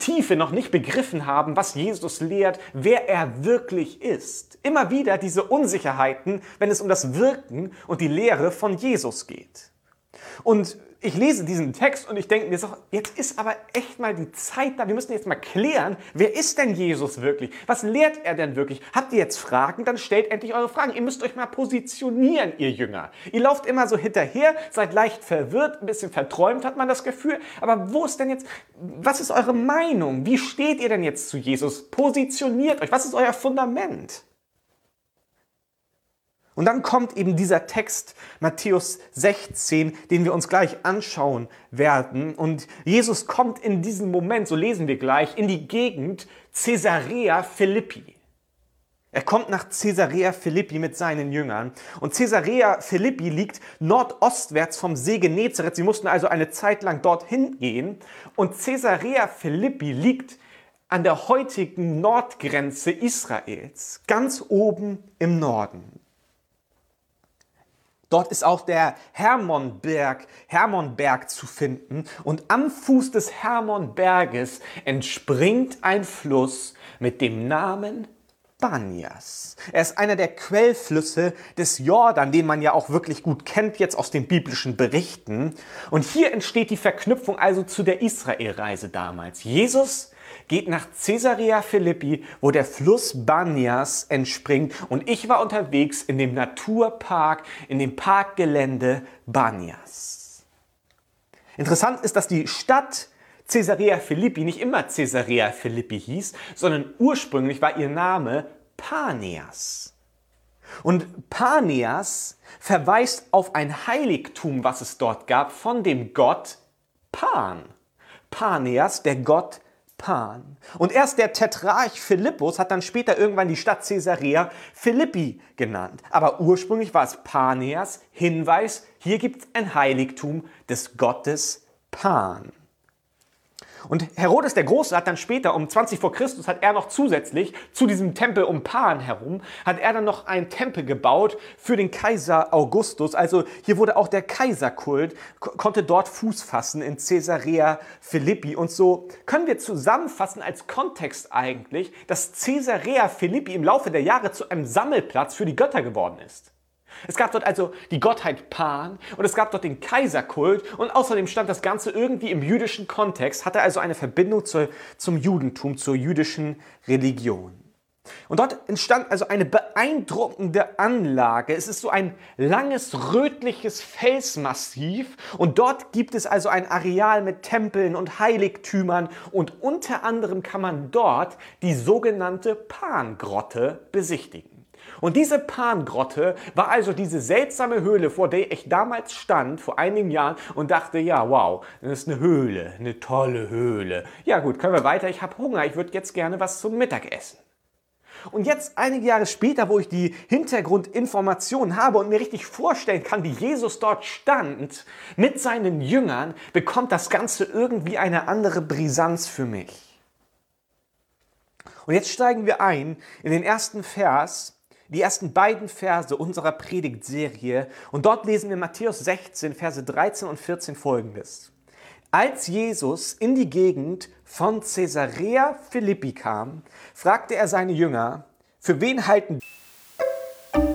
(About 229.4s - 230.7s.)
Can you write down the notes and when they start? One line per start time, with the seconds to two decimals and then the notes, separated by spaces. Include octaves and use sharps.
229.42 E7
230.00 C5 C#5 E5
230.54 B1 D4 D#4 D5 G5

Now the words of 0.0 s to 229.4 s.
Tiefe noch nicht begriffen haben, was Jesus lehrt, wer er wirklich ist. Immer wieder diese Unsicherheiten, wenn es um das Wirken und die Lehre von Jesus geht. Und ich lese diesen Text und ich denke mir so, jetzt ist aber echt mal die Zeit da. Wir müssen jetzt mal klären, wer ist denn Jesus wirklich? Was lehrt er denn wirklich? Habt ihr jetzt Fragen? Dann stellt endlich eure Fragen. Ihr müsst euch mal positionieren, ihr Jünger. Ihr lauft immer so hinterher, seid leicht verwirrt, ein bisschen verträumt hat man das Gefühl. Aber wo ist denn jetzt, was ist eure Meinung? Wie steht ihr denn jetzt zu Jesus? Positioniert euch. Was ist euer Fundament? Und dann kommt eben dieser Text Matthäus 16, den wir uns gleich anschauen werden. Und Jesus kommt in diesem Moment, so lesen wir gleich, in die Gegend Caesarea Philippi. Er kommt nach Caesarea Philippi mit seinen Jüngern. Und Caesarea Philippi liegt nordostwärts vom See Genezareth. Sie mussten also eine Zeit lang dorthin gehen. Und Caesarea Philippi liegt an der heutigen Nordgrenze Israels, ganz oben im Norden. Dort ist auch der Hermonberg, Hermonberg zu finden. Und am Fuß des Hermonberges entspringt ein Fluss mit dem Namen Banias. Er ist einer der Quellflüsse des Jordan, den man ja auch wirklich gut kennt jetzt aus den biblischen Berichten. Und hier entsteht die Verknüpfung also zu der Israelreise damals. Jesus geht nach Caesarea Philippi, wo der Fluss Banias entspringt. Und ich war unterwegs in dem Naturpark, in dem Parkgelände Banias. Interessant ist, dass die Stadt Caesarea Philippi nicht immer Caesarea Philippi hieß, sondern ursprünglich war ihr Name Paneas. Und Paneas verweist auf ein Heiligtum, was es dort gab, von dem Gott Pan. Paneas, der Gott Pan. Und erst der Tetrarch Philippus hat dann später irgendwann die Stadt Caesarea Philippi genannt. Aber ursprünglich war es Paneas, Hinweis, hier gibt es ein Heiligtum des Gottes Pan. Und Herodes der Große hat dann später, um 20 vor Christus, hat er noch zusätzlich zu diesem Tempel um Pan herum, hat er dann noch einen Tempel gebaut für den Kaiser Augustus. Also hier wurde auch der Kaiserkult, konnte dort Fuß fassen in Caesarea Philippi. Und so können wir zusammenfassen als Kontext eigentlich, dass Caesarea Philippi im Laufe der Jahre zu einem Sammelplatz für die Götter geworden ist. Es gab dort also die Gottheit Pan und es gab dort den Kaiserkult und außerdem stand das Ganze irgendwie im jüdischen Kontext, hatte also eine Verbindung zur, zum Judentum, zur jüdischen Religion. Und dort entstand also eine beeindruckende Anlage. Es ist so ein langes rötliches Felsmassiv und dort gibt es also ein Areal mit Tempeln und Heiligtümern und unter anderem kann man dort die sogenannte Pangrotte besichtigen. Und diese Pangrotte war also diese seltsame Höhle, vor der ich damals stand, vor einigen Jahren, und dachte, ja, wow, das ist eine Höhle, eine tolle Höhle. Ja gut, können wir weiter, ich habe Hunger, ich würde jetzt gerne was zum Mittag essen. Und jetzt einige Jahre später, wo ich die Hintergrundinformationen habe und mir richtig vorstellen kann, wie Jesus dort stand mit seinen Jüngern, bekommt das Ganze irgendwie eine andere Brisanz für mich. Und jetzt steigen wir ein in den ersten Vers die ersten beiden Verse unserer Predigtserie und dort lesen wir Matthäus 16, Verse 13 und 14 folgendes. Als Jesus in die Gegend von Caesarea Philippi kam, fragte er seine Jünger, für wen halten